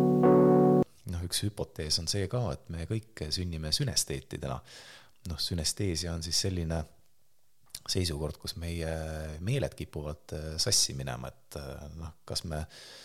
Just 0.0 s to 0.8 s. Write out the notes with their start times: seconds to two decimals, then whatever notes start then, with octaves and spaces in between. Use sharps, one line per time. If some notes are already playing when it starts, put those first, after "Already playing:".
Already playing: D3 F#3 B3 F#4
0.23 D3 F#3 B3 F#4